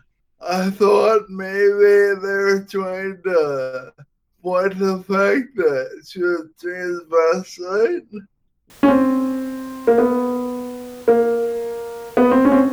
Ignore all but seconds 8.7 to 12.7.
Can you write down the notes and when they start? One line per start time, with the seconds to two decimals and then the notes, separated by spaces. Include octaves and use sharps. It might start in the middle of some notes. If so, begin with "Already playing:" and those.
8.83 C#4
8.88 C4
9.87 A#3
9.98 B3
11.08 A#3
12.17 B3
12.31 C4
12.45 C#4
12.52 C4